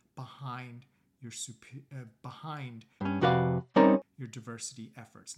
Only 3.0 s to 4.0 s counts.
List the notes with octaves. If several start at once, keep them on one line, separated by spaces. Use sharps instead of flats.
G2 C#4
F2 C3 F#4 B4 D5 F5
G3 C4 C#4 D#4 A#4 D5